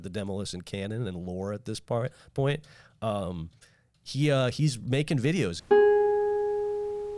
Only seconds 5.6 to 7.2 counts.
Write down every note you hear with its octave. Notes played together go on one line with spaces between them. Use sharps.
G#4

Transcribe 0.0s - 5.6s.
the Demolition canon and lore at this part, point. Um, he uh, he's making videos